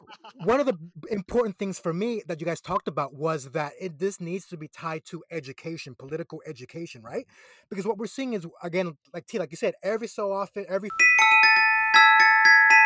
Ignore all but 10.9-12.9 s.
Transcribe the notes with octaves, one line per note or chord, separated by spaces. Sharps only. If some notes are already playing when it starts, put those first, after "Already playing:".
Already playing: E6
B6 D#7
A5 E6 C#7
D#7
A6 C#7
A6
A5 E6 G#6 B6
A6 C#7
G#6 B6
A5 B6 D#7